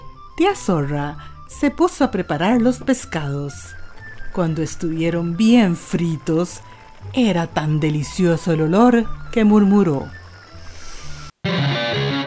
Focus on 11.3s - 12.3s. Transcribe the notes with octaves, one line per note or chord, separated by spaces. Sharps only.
F3 G3
C#3 D4
F4 D5
C#2 G#4
C#3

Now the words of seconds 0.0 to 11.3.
Tía zorra se puso a preparar los pescados. Cuando estuvieron bien fritos, era tan delicioso el olor que murmuró.